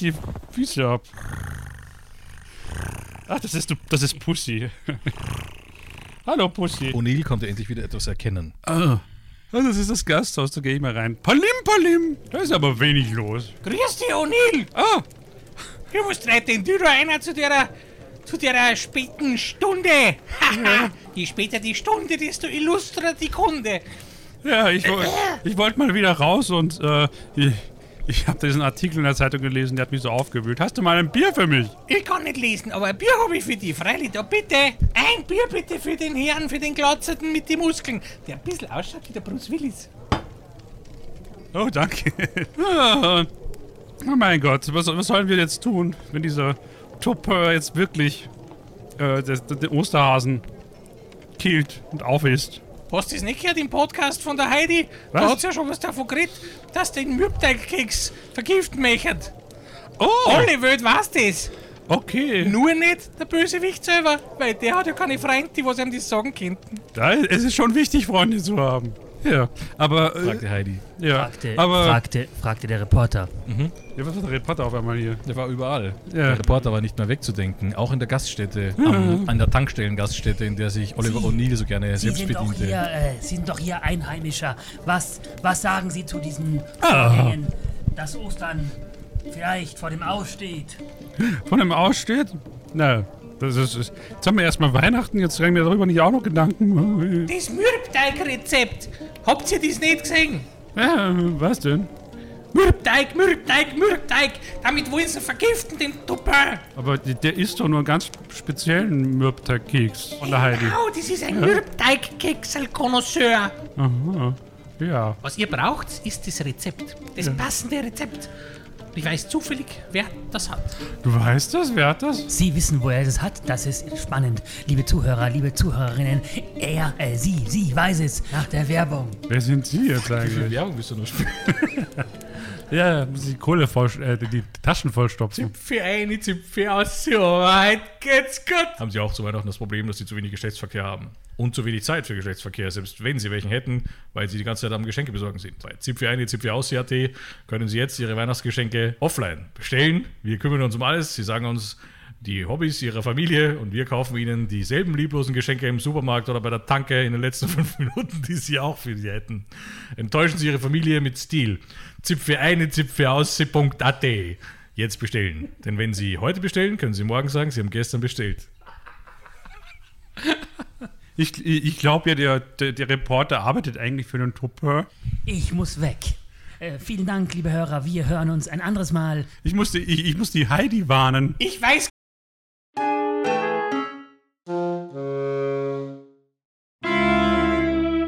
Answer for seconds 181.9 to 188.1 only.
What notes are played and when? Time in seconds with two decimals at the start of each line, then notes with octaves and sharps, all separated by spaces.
182.77 D4 G#4 G#5
183.24 E3 A3 B4 G5
183.41 G#4
183.72 C#4 E6
184.48 F3
184.93 C#3
186.84 C#2 E4 F4 F5